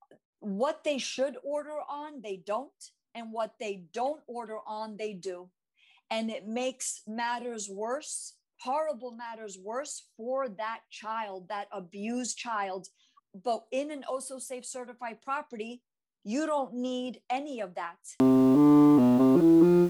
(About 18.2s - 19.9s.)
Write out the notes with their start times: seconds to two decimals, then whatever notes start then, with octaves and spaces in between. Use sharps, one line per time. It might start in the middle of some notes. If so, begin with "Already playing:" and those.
Already playing: C3
18.56 D3
18.98 B2
19.19 C3
19.36 F3
19.40 E3
19.62 F3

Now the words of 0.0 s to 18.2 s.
What they should order on, they don't. And what they don't order on, they do. And it makes matters worse, horrible matters worse for that child, that abused child. But in an OSO safe certified property, you don't need any of that